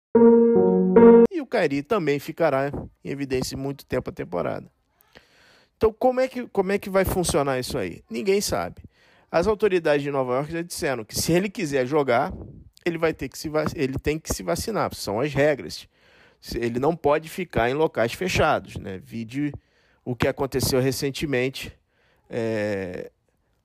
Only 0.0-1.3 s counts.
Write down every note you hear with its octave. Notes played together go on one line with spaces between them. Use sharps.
A#3
F#3
A#3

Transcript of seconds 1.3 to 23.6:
e o Kairi também ficará em evidência muito tempo na temporada. Então, como é, que, como é que vai funcionar isso aí? Ninguém sabe. As autoridades de Nova York já disseram que se ele quiser jogar, ele vai ter que se ele tem que se vacinar, são as regras. Ele não pode ficar em locais fechados, né? Vide o que aconteceu recentemente é,